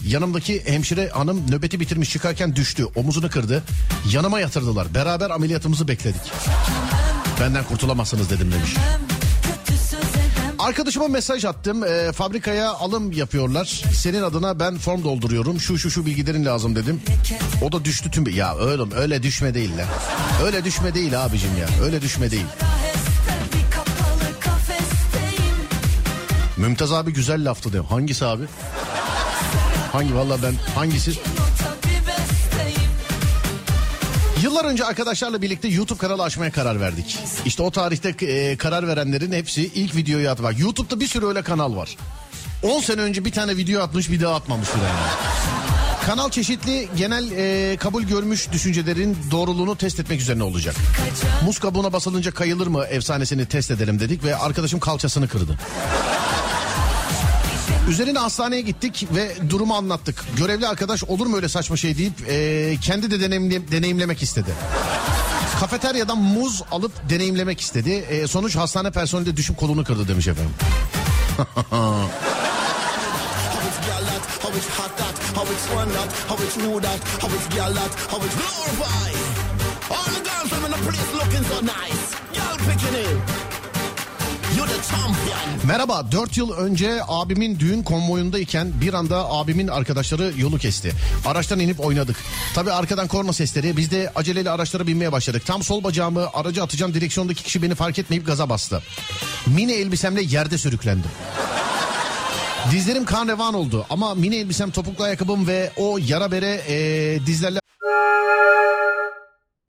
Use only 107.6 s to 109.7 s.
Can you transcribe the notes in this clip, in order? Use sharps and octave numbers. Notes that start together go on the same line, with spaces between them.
G#4 D5 F6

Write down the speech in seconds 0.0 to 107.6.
Yanımdaki hemşire hanım nöbeti bitirmiş çıkarken düştü. Omuzunu kırdı. Yanıma yatırdılar. Beraber ameliyatımızı bekledik. Benden kurtulamazsınız dedim demiş. Arkadaşıma mesaj attım. E, fabrikaya alım yapıyorlar. Senin adına ben form dolduruyorum. Şu şu şu bilgilerin lazım dedim. O da düştü tüm... Ya oğlum öyle düşme değil lan. Öyle düşme değil abicim ya. Öyle düşme değil. Mümtaz abi güzel laftı diyor. Hangisi abi? Hangi valla ben hangisi? Yıllar önce arkadaşlarla birlikte YouTube kanalı açmaya karar verdik. İşte o tarihte e, karar verenlerin hepsi ilk videoyu atmak. YouTube'da bir sürü öyle kanal var. 10 sene önce bir tane video atmış bir daha atmamış yani. Kanal çeşitli genel e, kabul görmüş düşüncelerin doğruluğunu test etmek üzerine olacak. Muz kabuğuna basılınca kayılır mı efsanesini test edelim dedik ve arkadaşım kalçasını kırdı. Üzerine hastaneye gittik ve durumu anlattık. Görevli arkadaş olur mu öyle saçma şey deyip e, kendi de deneyimle- deneyimlemek istedi. Kafeteryadan muz alıp deneyimlemek istedi. E, sonuç hastane personeli de düşüp kolunu kırdı demiş efendim. Merhaba 4 yıl önce abimin düğün konvoyundayken bir anda abimin arkadaşları yolu kesti. Araçtan inip oynadık. Tabi arkadan korna sesleri biz de aceleyle araçlara binmeye başladık. Tam sol bacağımı aracı atacağım direksiyondaki kişi beni fark etmeyip gaza bastı. Mini elbisemle yerde sürüklendim. Dizlerim kan revan oldu ama mini elbisem topuklu ayakkabım ve o yara bere eee, dizlerle